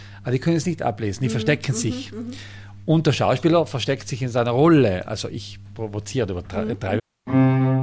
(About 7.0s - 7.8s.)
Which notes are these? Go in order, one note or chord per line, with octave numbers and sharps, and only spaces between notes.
C3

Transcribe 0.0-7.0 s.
aber die können es nicht ablesen, die mhm. verstecken mhm. sich. Mhm. Und der Schauspieler versteckt sich in seiner Rolle. Also ich provoziere, übertreibe mhm.